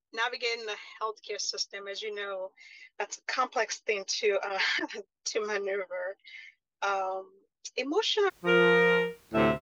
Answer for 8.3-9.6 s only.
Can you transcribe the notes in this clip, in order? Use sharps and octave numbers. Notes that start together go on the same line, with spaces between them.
F3 A#4
D2 A2 C3 E5